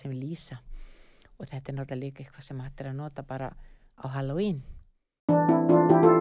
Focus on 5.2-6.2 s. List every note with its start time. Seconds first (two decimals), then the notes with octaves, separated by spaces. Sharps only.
5.29 E3 D4
5.48 C4 E4
5.69 E3 D4 F4
5.89 E3 E4 G4
6.03 F4 A4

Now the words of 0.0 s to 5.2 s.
sem lýsa. Og þetta er náttúrulega líka eitthvað sem hættir að nota bara á Halloween